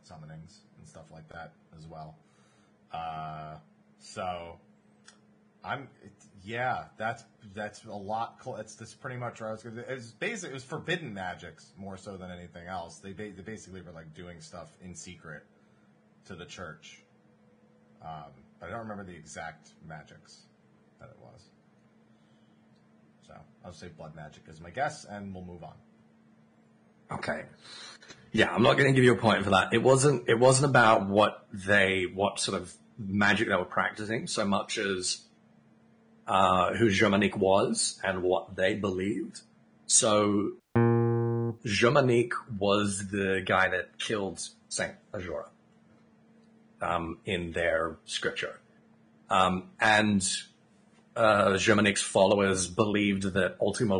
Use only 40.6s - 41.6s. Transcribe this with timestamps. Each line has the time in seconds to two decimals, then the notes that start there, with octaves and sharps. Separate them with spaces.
40.76 A#2